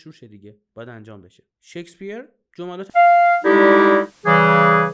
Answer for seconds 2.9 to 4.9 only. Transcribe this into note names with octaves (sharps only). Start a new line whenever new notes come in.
F5
D3 G3 G#3 D#4 E4 G4
C#3 E3 G3 G#4